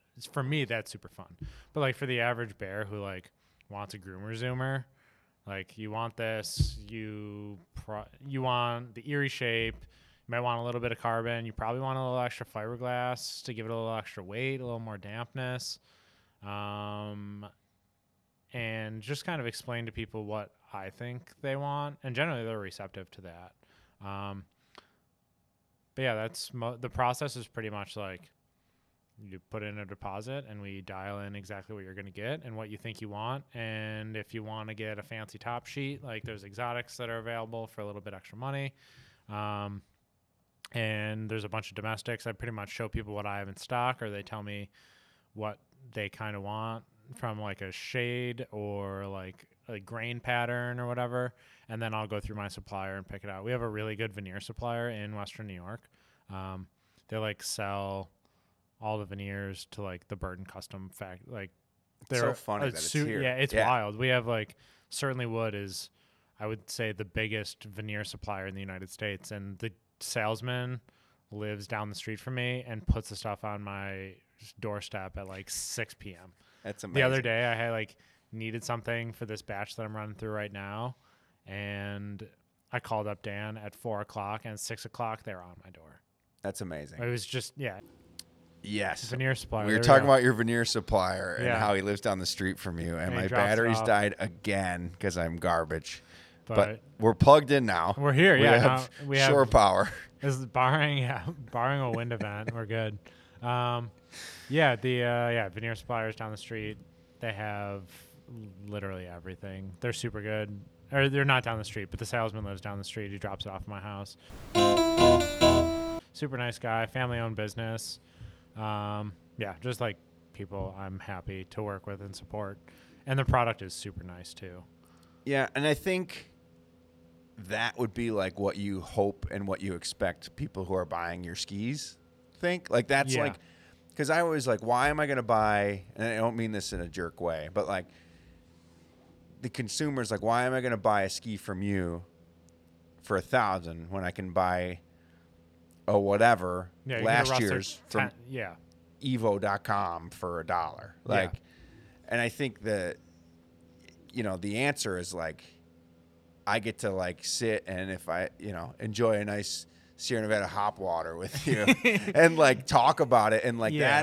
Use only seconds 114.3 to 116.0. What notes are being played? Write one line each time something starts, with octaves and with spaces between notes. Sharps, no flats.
G#2 G#3 C4 F4
E4
E2 B2 G#3 B3 F4
D4
E2 B2 G#3 B3 E4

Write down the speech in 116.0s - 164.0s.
Super nice guy, family owned business. Um, yeah, just like people I'm happy to work with and support. And the product is super nice too. Yeah, and I think that would be like what you hope and what you expect people who are buying your skis think. Like that's Yeah. like because I was like, why am I going to buy? And I don't mean this in a jerk way, but like the consumer's like, why am I going to buy a ski from you for a thousand when I can buy a whatever Yeah, you get a last year's from 10 yeah. evo.com for a dollar. Yeah. Like, and I think that, you know, the answer is like, I get to like sit and if I, you know, enjoy a nice Sierra Nevada hop water with you and like talk about it and like Yeah.